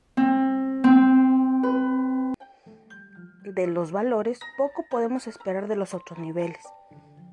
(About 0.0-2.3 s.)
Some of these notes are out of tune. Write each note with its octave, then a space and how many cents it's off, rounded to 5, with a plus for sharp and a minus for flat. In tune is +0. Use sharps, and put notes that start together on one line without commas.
C4 +25
C4 -5
B4 +25